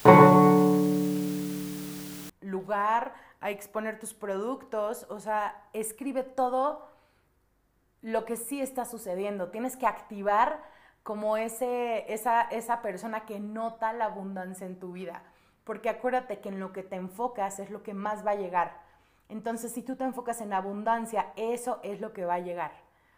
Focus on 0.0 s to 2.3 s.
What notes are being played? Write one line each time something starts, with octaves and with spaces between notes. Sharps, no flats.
D3 F#3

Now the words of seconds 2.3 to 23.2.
lugar, a exponer tus productos, o sea, escribe todo lo que sí está sucediendo. Tienes que activar como ese, esa, esa persona que nota la abundancia en tu vida, porque acuérdate que en lo que te enfocas es lo que más va a llegar. Entonces, si tú te enfocas en abundancia, eso es lo que va a llegar.